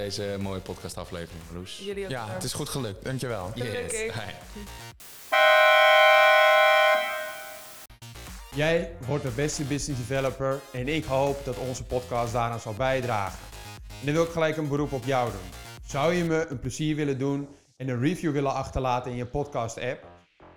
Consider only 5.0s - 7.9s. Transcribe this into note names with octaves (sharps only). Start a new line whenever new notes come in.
D#5 E5 F#5 G5 C6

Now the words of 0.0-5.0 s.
deze mooie podcastaflevering, Roes. jullie ook. Ja, het is goed gelukt. Dankjewel. Gelukkig. Hi.